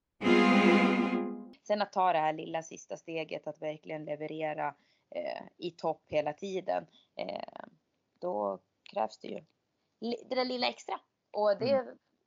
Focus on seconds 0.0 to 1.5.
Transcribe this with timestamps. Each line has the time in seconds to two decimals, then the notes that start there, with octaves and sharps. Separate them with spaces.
0.22 G3 G#3 B3 C4 F4 G#4